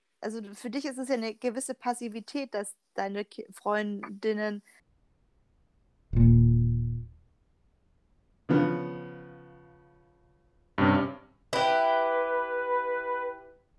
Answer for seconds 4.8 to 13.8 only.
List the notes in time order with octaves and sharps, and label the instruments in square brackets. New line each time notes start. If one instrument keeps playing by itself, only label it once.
[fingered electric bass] D#1 A#2
[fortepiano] C#3 F3 B3
[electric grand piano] G2 C3 C#4
[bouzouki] E4 G4 [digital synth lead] B4